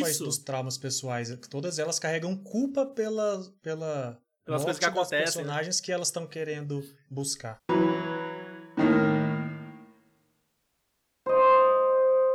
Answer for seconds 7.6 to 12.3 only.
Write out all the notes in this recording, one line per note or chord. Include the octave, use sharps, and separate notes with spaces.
E3 F#3 B4
A2 D#3 A#3
C5 D#5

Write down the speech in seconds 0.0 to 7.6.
só isso dos traumas pessoais, é todas elas carregam culpa pela pela pelas coisas que acontecem, né? personagens né? que elas estão querendo buscar.